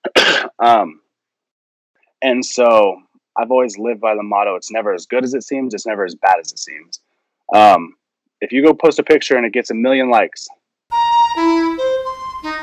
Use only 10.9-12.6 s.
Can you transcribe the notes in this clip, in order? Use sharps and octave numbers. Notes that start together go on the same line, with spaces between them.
A#5
E4
C5
C6
D#4